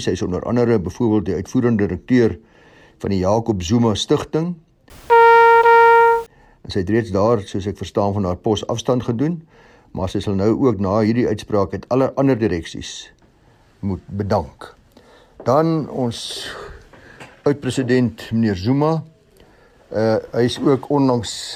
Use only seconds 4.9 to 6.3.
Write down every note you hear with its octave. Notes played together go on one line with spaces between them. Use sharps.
A#4
A#4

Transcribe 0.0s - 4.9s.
Sy is onder andere byvoorbeeld die uitvoerende direkteur van die Jakob Zuma Stichting.